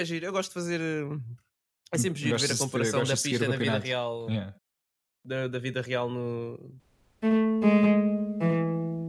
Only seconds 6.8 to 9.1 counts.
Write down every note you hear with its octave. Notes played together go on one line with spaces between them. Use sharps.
A3
G#3
E3